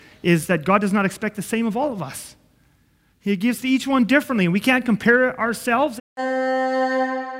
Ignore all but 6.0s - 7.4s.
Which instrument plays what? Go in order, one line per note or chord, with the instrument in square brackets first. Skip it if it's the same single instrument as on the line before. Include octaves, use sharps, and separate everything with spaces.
[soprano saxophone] C4